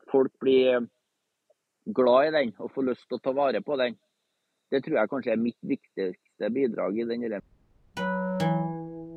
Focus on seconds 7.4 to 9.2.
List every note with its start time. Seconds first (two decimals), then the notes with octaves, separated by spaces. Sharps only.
7.97 F#3 B4
8.40 E3